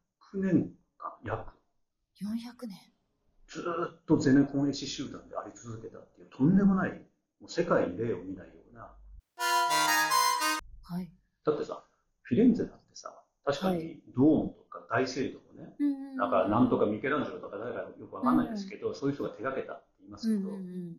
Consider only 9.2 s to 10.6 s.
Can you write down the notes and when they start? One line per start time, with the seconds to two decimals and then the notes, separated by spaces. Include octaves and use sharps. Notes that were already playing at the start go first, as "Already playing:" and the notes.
9.40 F4 B4
9.70 D#3 F5 B5
9.87 D#4 G#5 A#5
10.11 B4 C6
10.40 D#4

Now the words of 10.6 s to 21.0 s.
はい。だってさ、フィレンツェだってさ、確かはにドームとか大聖堂もね、うんなんかなんとかミケランジェロとか誰かよくわかんないですけど、そういう人が手掛けたって言いますけど、うんうんうん。